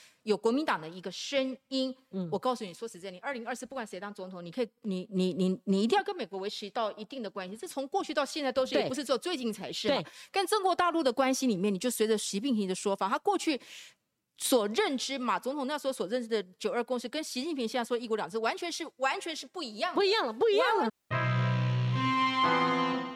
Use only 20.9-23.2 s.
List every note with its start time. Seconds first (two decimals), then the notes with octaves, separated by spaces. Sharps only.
21.11 B1 E4 C5 D#5
21.96 C4 C6
22.43 E3 F3 B3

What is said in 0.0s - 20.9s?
有国民党的一个声音，嗯。我告诉你，说实在，你二零二四不管谁当总统，你可以，你你你你一定要跟美国维持到一定的关系，这从过去到现在都是，也不是只有最近才是。跟中国大陆的关系里面，你就随着习近平的说法，他过去所认知，马总统那时候所认知的九二共识，跟习近平现在说一国两制，完全是完全是不一样的不一样了，不一样了完完。